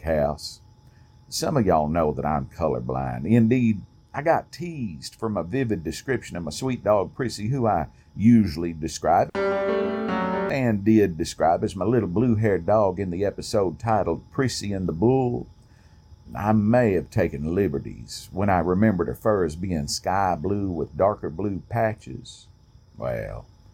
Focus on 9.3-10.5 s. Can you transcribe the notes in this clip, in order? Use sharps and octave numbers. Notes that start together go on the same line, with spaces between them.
G3
G3
A3
A3
F#3
G3